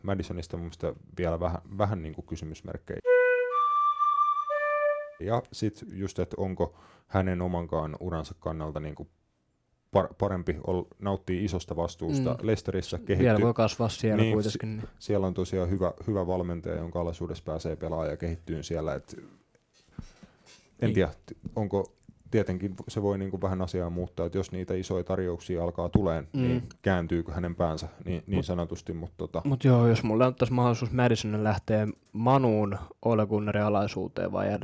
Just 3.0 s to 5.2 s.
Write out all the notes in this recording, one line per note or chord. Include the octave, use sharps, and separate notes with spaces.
B4
D6
D5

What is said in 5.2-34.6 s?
Ja sitten just, että onko hänen omankaan uransa kannalta niin kuin parempi ol, nauttii isosta vastuusta mm. Lesterissä. Kehitty. Vielä voi kasvaa siellä niin, kuitenkin. Siellä on tosiaan hyvä, hyvä valmentaja, jonka alaisuudessa pääsee pelaaja kehittyyn siellä. Et en niin. tiedä, onko tietenkin se voi niin kuin vähän asiaa muuttaa, että jos niitä isoja tarjouksia alkaa tuleen, mm. niin kääntyykö hänen päänsä niin, niin mut, sanotusti. Mutta tota. mut joo, jos mulla antaisi mahdollisuus Madisonin lähteä Manuun Ole Gunnarin alaisuuteen vai